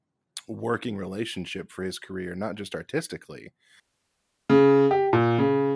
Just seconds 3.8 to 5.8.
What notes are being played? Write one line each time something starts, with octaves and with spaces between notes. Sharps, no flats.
C#3
G4
A#2
C#3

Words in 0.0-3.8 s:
working relationship for his career, not just artistically,